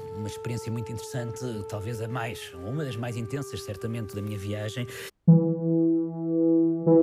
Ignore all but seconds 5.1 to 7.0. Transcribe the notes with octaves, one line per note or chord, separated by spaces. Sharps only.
E3
E3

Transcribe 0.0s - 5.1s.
uma experiência muito interessante, talvez a mais, uma das mais intensas, certamente, da minha viagem,